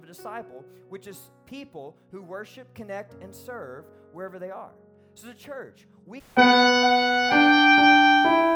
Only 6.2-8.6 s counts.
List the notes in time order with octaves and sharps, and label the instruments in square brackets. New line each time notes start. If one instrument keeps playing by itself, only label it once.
[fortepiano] B3 [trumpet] F#5
[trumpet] F#5
[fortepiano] D4 [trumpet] G5
[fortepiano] D4
E4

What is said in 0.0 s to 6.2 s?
of a disciple, which is people who worship, connect, and serve wherever they are. So, the church, we